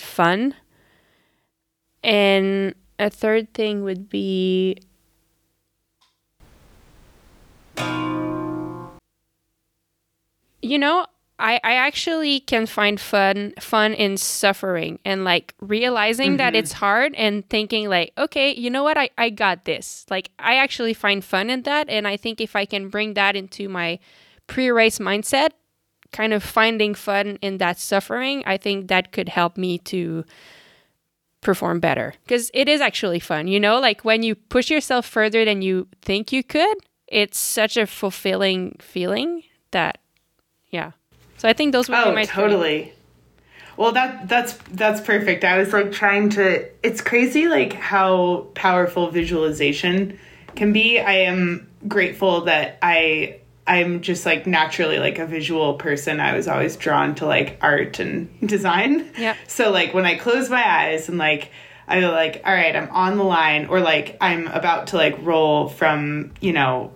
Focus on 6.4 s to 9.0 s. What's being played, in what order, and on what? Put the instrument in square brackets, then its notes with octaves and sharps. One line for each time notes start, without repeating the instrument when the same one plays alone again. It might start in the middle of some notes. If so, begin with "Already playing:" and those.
[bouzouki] B2 F3 F5 [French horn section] D#4